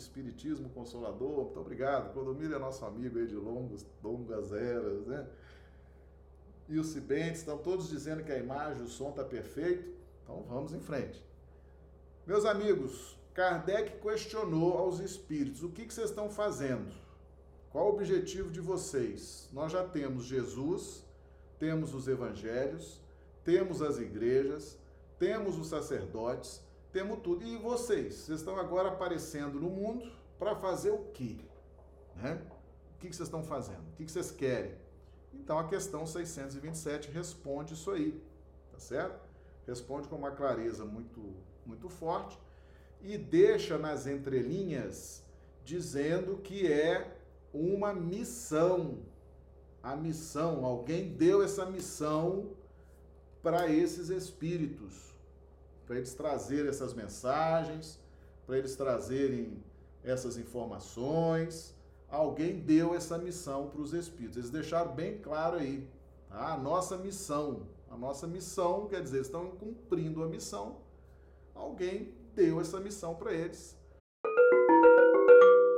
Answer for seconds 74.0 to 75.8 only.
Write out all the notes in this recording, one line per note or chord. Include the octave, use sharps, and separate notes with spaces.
A4
B4
F#4
E4
B4
C5
G4
B4
D6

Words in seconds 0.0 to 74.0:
Espiritismo Consolador. Muito obrigado. Clodomiro é nosso amigo aí de longos, longas eras, né? E os Cibentes estão todos dizendo que a imagem, o som está perfeito. Então vamos em frente. Meus amigos, Kardec questionou aos espíritos: o que, que vocês estão fazendo? Qual o objetivo de vocês? Nós já temos Jesus, temos os evangelhos, temos as igrejas, temos os sacerdotes, temos tudo. E vocês? Vocês estão agora aparecendo no mundo para fazer o quê? Né? O que, vocês estão fazendo? O que vocês querem? Então a questão 627 responde isso aí, tá certo? Responde com uma clareza muito, muito forte e deixa nas entrelinhas dizendo que é uma missão. A missão, alguém deu essa missão para esses espíritos, para eles trazerem essas mensagens, para eles trazerem essas informações. Alguém deu essa missão para os espíritos. Eles deixaram bem claro aí. Tá? A nossa missão. A nossa missão quer dizer, estão cumprindo a missão. Alguém deu essa missão para eles.